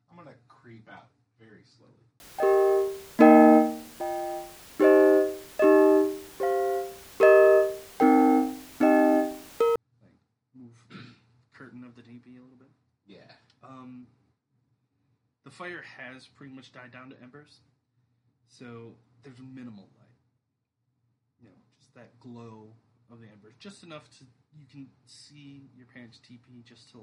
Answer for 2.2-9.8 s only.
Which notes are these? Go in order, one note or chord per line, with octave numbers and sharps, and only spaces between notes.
G4 A#4 D#5 G5
A#3 D#4 A#4 D#5 G5
F4 D#5 G5
D#4 G4 C5 D#5
D#4 G4 D#5
G4 C5 F5
G4 A#4 D#5
C4 D#4 A#4 G5
C4 D#4 G4 D#5 G5
A#4